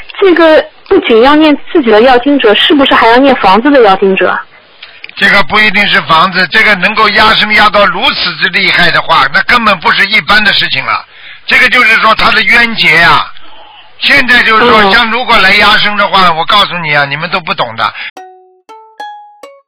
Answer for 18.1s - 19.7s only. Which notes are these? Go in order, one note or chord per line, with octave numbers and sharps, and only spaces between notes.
F#4
A4
G#5
C#5